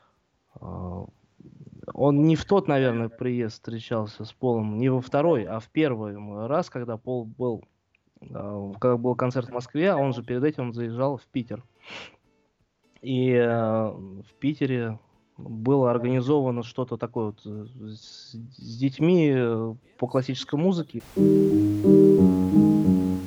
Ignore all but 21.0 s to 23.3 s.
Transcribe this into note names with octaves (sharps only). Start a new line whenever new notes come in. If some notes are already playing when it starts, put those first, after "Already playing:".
D#3 G3
G#2
D#3 G3
F#2
D#3 G#3
F#2